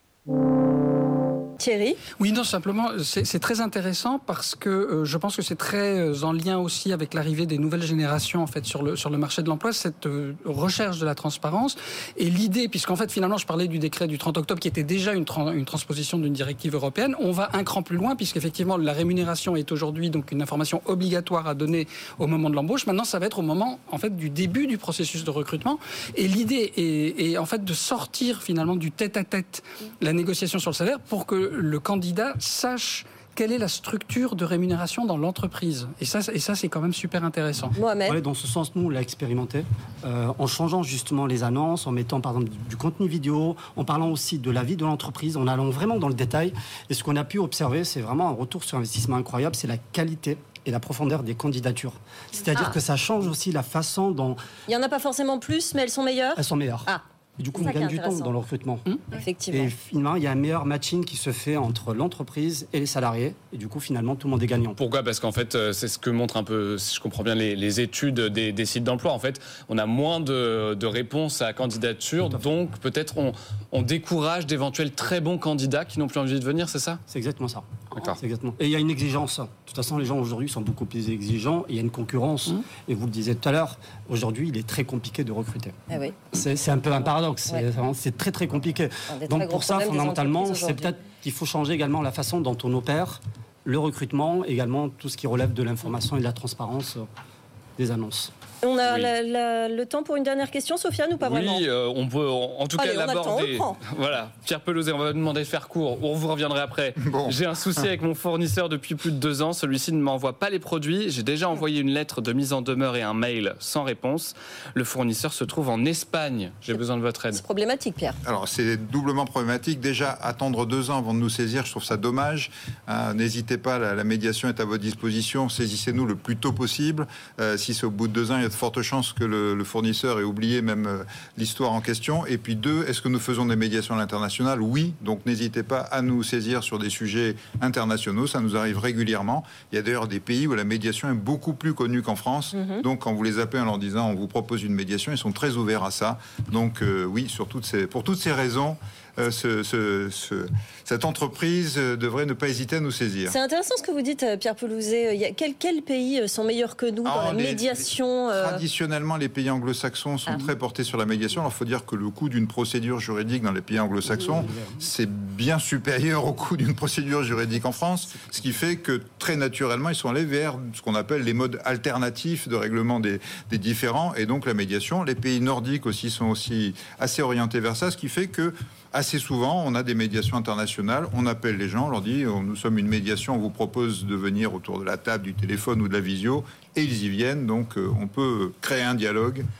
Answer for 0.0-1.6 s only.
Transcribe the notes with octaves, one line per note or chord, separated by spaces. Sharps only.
D3 F3 C4